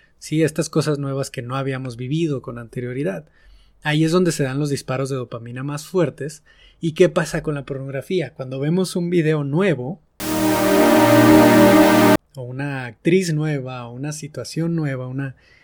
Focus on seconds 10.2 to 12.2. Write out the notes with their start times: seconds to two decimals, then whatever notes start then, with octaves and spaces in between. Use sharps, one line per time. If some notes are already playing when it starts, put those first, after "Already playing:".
Already playing: A#2 G3 D#4
10.40 D4